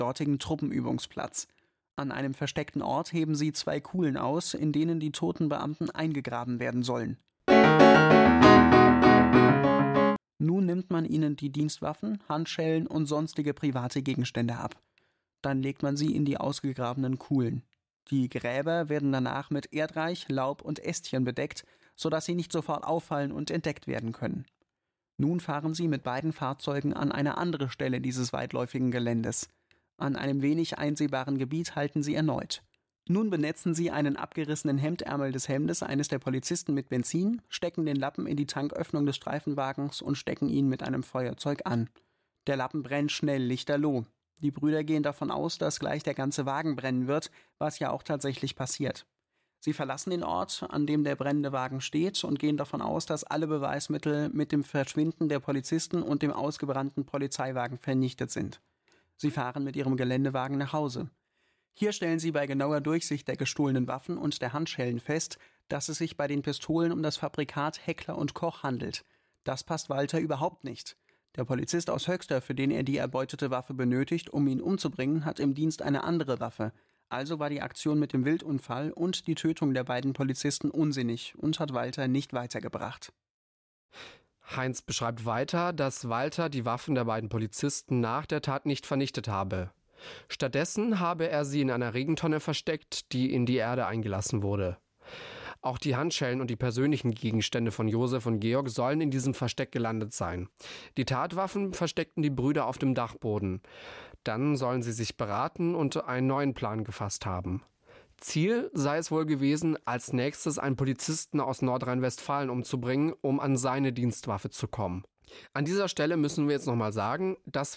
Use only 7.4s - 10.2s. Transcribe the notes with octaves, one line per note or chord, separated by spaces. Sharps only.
A3 C#4 F#4
D#3
A3 C#4 F#4
D#3
A3 C#4 F#4
E2
B2 G#3 D#4 F#4
E2
B2 G#3 D#4 F#4
E2
B2 G#3 D#4 F#4
E2
B2 G#3 D#4 F#4
C#3
G#3 C#4
C#3
G#3 C#4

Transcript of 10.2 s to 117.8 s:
Nun nimmt man ihnen die Dienstwaffen, Handschellen und sonstige private Gegenstände ab. Dann legt man sie in die ausgegrabenen Kuhlen. Die Gräber werden danach mit Erdreich, Laub und Ästchen bedeckt, sodass sie nicht sofort auffallen und entdeckt werden können. Nun fahren sie mit beiden Fahrzeugen an eine andere Stelle dieses weitläufigen Geländes. An einem wenig einsehbaren Gebiet halten sie erneut. Nun benetzen sie einen abgerissenen Hemdärmel des Hemdes eines der Polizisten mit Benzin, stecken den Lappen in die Tanköffnung des Streifenwagens und stecken ihn mit einem Feuerzeug an. Der Lappen brennt schnell lichterloh. Die Brüder gehen davon aus, dass gleich der ganze Wagen brennen wird, was ja auch tatsächlich passiert. Sie verlassen den Ort, an dem der brennende Wagen steht, und gehen davon aus, dass alle Beweismittel mit dem Verschwinden der Polizisten und dem ausgebrannten Polizeiwagen vernichtet sind. Sie fahren mit ihrem Geländewagen nach Hause. Hier stellen sie bei genauer Durchsicht der gestohlenen Waffen und der Handschellen fest, dass es sich bei den Pistolen um das Fabrikat Heckler und Koch handelt. Das passt Walter überhaupt nicht. Der Polizist aus Höxter, für den er die erbeutete Waffe benötigt, um ihn umzubringen, hat im Dienst eine andere Waffe. Also war die Aktion mit dem Wildunfall und die Tötung der beiden Polizisten unsinnig und hat Walter nicht weitergebracht. Heinz beschreibt weiter, dass Walter die Waffen der beiden Polizisten nach der Tat nicht vernichtet habe. Stattdessen habe er sie in einer Regentonne versteckt, die in die Erde eingelassen wurde. Auch die Handschellen und die persönlichen Gegenstände von Josef und Georg sollen in diesem Versteck gelandet sein. Die Tatwaffen versteckten die Brüder auf dem Dachboden. Dann sollen sie sich beraten und einen neuen Plan gefasst haben. Ziel sei es wohl gewesen, als nächstes einen Polizisten aus Nordrhein-Westfalen umzubringen, um an seine Dienstwaffe zu kommen. An dieser Stelle müssen wir jetzt nochmal sagen, das,